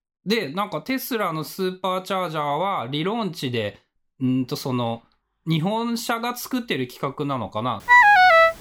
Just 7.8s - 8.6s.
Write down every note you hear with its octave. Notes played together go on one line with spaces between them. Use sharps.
B5
G#5
F#5
E5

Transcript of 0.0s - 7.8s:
で、なんかテスラのスーパーチャージャーは理論値で、んとその、日本車が作ってる企画なのかな？